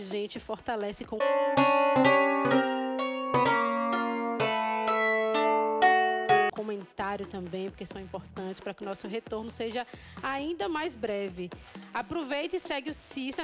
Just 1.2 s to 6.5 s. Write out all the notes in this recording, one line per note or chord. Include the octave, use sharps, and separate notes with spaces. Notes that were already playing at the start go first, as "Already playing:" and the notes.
Already playing: C#4 D4 C5
C#4 D4
C4
C#4 G4
B3
C4 A#4
C#5
B3
A#3 C#4
F4
A3 B4
E5
D4
F#4
G#3 F#4